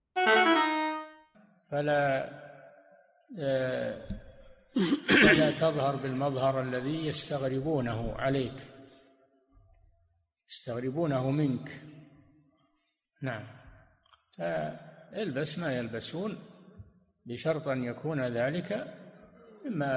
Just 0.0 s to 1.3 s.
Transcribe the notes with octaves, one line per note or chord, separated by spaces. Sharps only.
F#4
A3
F#4
E4
D#4